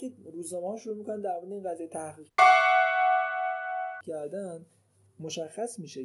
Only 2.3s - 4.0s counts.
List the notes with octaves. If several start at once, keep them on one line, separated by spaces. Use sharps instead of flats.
E5 F#5 C#6 D6 C7